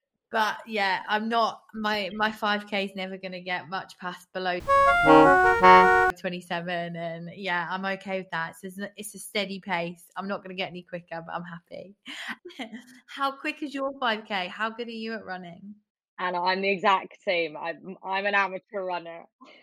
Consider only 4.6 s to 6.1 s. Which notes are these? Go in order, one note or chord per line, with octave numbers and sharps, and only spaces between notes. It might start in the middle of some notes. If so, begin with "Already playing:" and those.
C#5
F5
D#3 C#4
F#4
A#4
F#3 A#4
F#4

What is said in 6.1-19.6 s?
27 and yeah i'm okay with that. It's, it's a steady pace. I'm not going to get any quicker but i'm happy. How quick is your 5k how good are you at running? And i'm the exact same. I'm i'm an amateur runner.